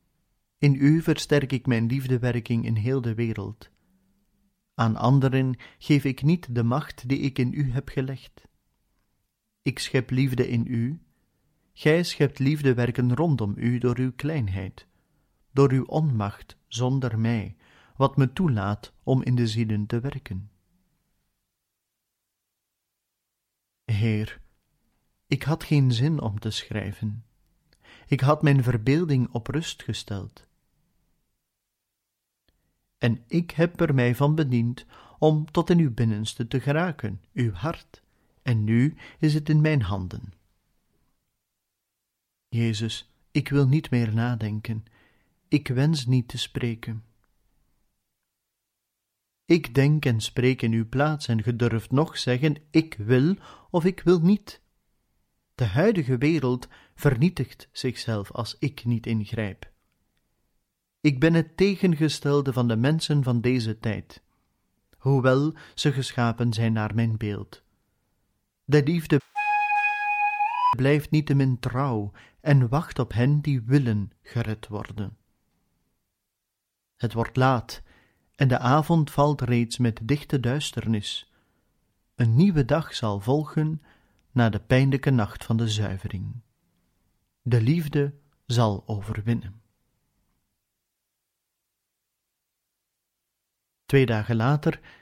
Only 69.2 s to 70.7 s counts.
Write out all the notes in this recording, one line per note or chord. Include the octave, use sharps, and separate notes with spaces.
G#5
G#5
B5